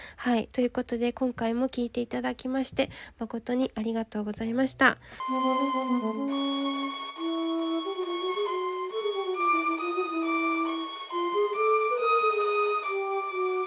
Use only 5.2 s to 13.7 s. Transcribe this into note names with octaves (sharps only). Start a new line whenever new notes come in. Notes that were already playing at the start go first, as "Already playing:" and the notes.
Already playing: C6
C4
C4
C#4
C4
B3
A3
C#4
C#6
E4 C#6
C#6
G4
F#4
F4 C#6
F#4
G#4
F#4 C6
A4 C#6
G#4
G4
F#4
F4 D6
E4
E4
F4 D#6
F#4
F4
E4
D6
C#6
F4 C6
G#4
G#4
A4 D6
B4
A#4 D#6
A#4
A4
G#4
D#6
G4 D6
F#4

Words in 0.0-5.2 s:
はい、ということで今回も聞いていただきまして誠にありがとうございました。